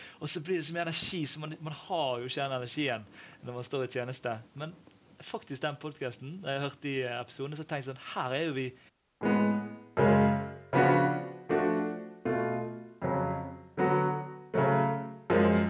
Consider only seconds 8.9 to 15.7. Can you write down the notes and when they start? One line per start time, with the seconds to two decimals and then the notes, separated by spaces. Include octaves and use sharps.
9.21 A2 G#3 B3
9.97 F#2 C#3 G#3
10.73 C#3 F3 B3 D4 F#4
11.49 F3 A3 D4 F#4
12.25 B2 A3 F4
13.02 F2 C#3 F#3
13.77 D3 F#3 B3 F#4
14.54 C#3 F#3 A3
15.30 F#2 F3 G#3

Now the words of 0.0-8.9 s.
og så blir det så mye energi. så man, man har jo ikke den energien når man står i tjeneste. Men faktisk den podkasten jeg hørte i episoden, så tenkte jeg sånn Her er jo vi